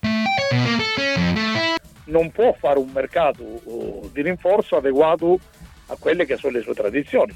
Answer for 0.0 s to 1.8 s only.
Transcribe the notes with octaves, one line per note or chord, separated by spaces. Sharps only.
A3
G5
C#5
B2
A#3
A4
C#4
F2
A3
E4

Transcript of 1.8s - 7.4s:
non può fare un mercato oh, di rinforzo adeguato a quelle che sono le sue tradizioni.